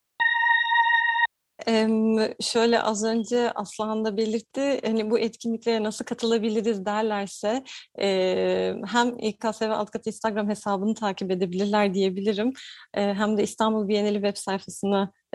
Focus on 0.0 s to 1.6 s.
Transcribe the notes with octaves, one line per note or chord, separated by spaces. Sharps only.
A#5